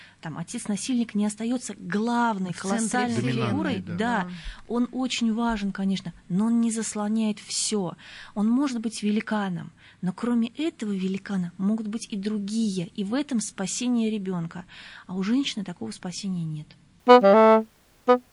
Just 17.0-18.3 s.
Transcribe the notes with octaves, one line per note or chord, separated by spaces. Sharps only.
B3
G3
A3
B3